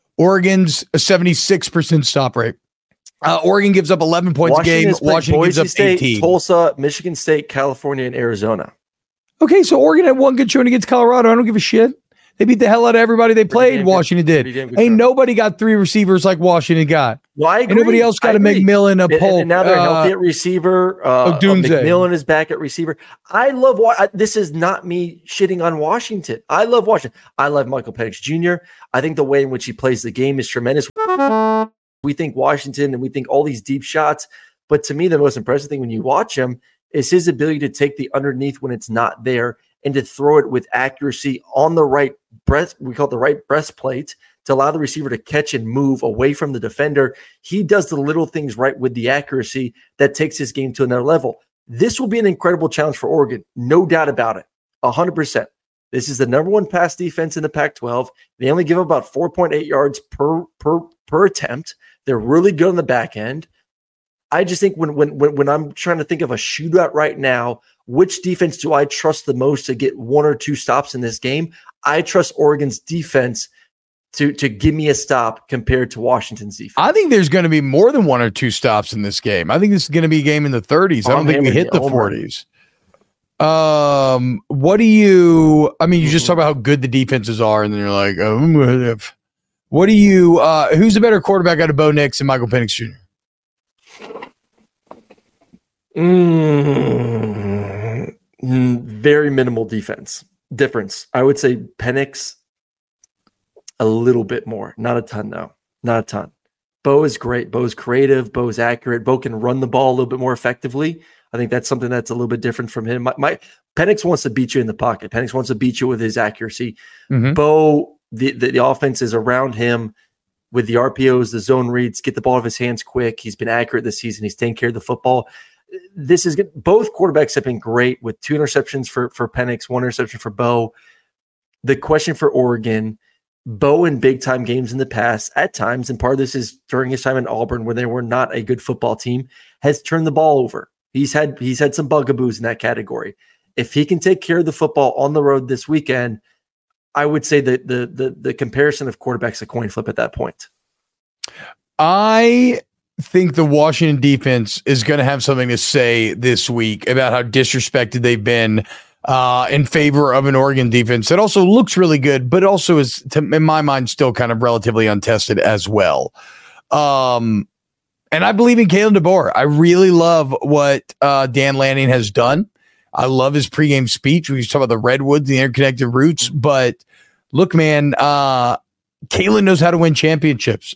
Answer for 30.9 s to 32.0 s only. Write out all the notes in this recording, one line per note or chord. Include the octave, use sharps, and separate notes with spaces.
A4
F#4
C#4
A3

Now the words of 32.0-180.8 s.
We think Washington and we think all these deep shots, but to me, the most impressive thing when you watch him is his ability to take the underneath when it's not there and to throw it with accuracy on the right breast. We call it the right breastplate to allow the receiver to catch and move away from the defender. He does the little things right with the accuracy that takes his game to another level. This will be an incredible challenge for Oregon, no doubt about it. 100%. This is the number one pass defense in the Pac 12. They only give about 4.8 yards per, per, per attempt. They're really good on the back end. I just think when when when I'm trying to think of a shootout right now, which defense do I trust the most to get one or two stops in this game? I trust Oregon's defense to to give me a stop compared to Washington's defense. I think there's going to be more than one or two stops in this game. I think this is going to be a game in the 30s. I I'm don't think we hit you. the 40s. Um, what do you? I mean, you just talk about how good the defenses are, and then you're like, um, what do you? Uh, who's the better quarterback out of Bo Nix and Michael Penix Jr.? Mm, very minimal defense difference. I would say Penix a little bit more, not a ton though, not a ton. Bo is great. Bo's creative. Bo's accurate. Bo can run the ball a little bit more effectively. I think that's something that's a little bit different from him. My, my Penix wants to beat you in the pocket. Penix wants to beat you with his accuracy. Mhm. Bo, the, the the offense is around him with the RPOs, the zone reads, get the ball out of his hands quick. He's been accurate this season. He's taking care of the football. This is good. Both quarterbacks have been great with two interceptions for for Penix, one interception for Bo. The question for Oregon, Bo in big time games in the past, at times, and part of this is during his time in Auburn, where they were not a good football team, has turned the ball over. He's had he's had some bugaboos in that category. If he can take care of the football on the road this weekend, I would say that the the the comparison of quarterbacks a coin flip at that point. I think the Washington defense is going to have something to say this week about how disrespected they've been uh, in favor of an Oregon defense that also looks really good, but also is, to, in my mind, still kind of relatively untested as well. Um, and I believe in Kalen DeBoer. I really love what uh, Dan Lanning has done. I love his pregame speech. We talk about the redwoods, the interconnected roots. But look, man, uh, Kalen knows how to win championships.